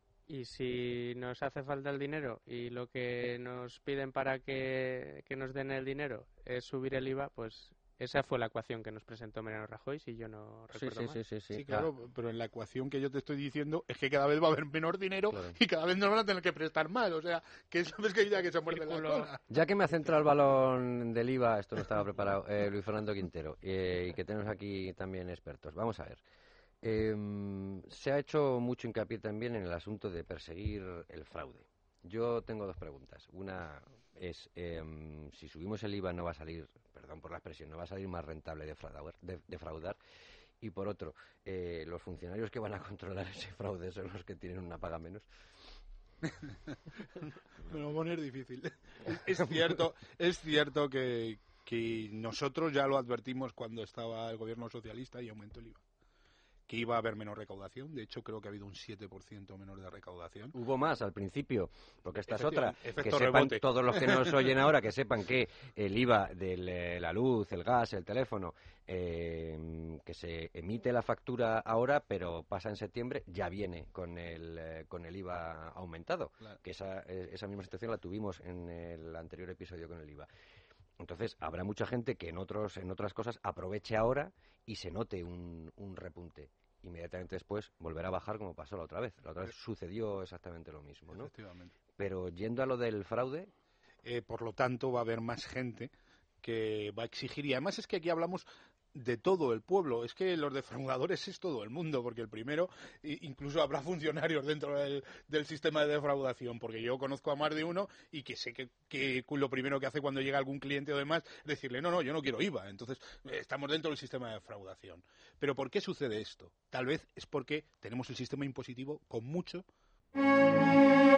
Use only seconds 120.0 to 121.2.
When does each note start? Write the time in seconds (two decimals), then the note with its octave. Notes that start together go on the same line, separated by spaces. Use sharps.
120.17 A2 E3 A3 C#4 C#5
120.56 C#4 C#5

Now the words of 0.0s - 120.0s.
Y si nos hace falta el dinero y lo que nos piden para que, nos den el dinero es subir el IVA, pues esa fue la ecuación que nos presentó Mariano Rajoy, si yo no recuerdo sí, Sí, sí, sí, claro, pero en la ecuación que yo te estoy diciendo es que cada vez va a haber menor dinero y cada vez nos van a tener que prestar más. O sea, que sabes que ya que se muerde la cola. Ya que me ha centrado el balón del IVA, esto no estaba preparado, eh, Luis Fernando Quintero, eh, y que tenemos aquí también expertos. Vamos a ver. Eh, se ha hecho mucho hincapié también en el asunto de perseguir el fraude. Yo tengo dos preguntas. Una es, em, si subimos el IVA no va a salir, perdón por la expresión, no va a salir más rentable defraudar. De, defraudar. y por otro, eh, los funcionarios que van a controlar ese fraude son los que tienen una paga menos. Me lo poner difícil. Es cierto, es cierto que, que nosotros ya lo advertimos cuando estaba el gobierno socialista y aumentó el IVA que iba a haber menos recaudación. De hecho, creo que ha habido un 7% menor de recaudación. Hubo más al principio, porque esta es otra. Que sepan todos los que nos oyen ahora, que sepan que el IVA de eh, la luz, el gas, el teléfono, eh, que se emite la factura ahora, pero pasa en septiembre, ya viene con el, eh, con el IVA aumentado. Que esa, esa misma situación la tuvimos en el anterior episodio con el IVA. Entonces, habrá mucha gente que en, otros, en otras cosas aproveche ahora y se note un, un repunte. Inmediatamente después volverá a bajar como pasó la otra vez. La otra vez sucedió exactamente lo mismo, ¿no? Pero yendo a lo del fraude... Eh, por lo tanto, va a haber más gente que va a exigir. Y además es que aquí hablamos de todo el pueblo. Es que los defraudadores es todo el mundo, porque el primero, incluso habrá funcionarios dentro del, sistema de defraudación, porque yo conozco a más de uno y que sé que, que, lo primero que hace cuando llega algún cliente o demás es decirle, no, no, yo no quiero IVA. Entonces, estamos dentro del sistema de defraudación. Pero ¿por qué sucede esto? Tal vez es porque tenemos el sistema impositivo con mucho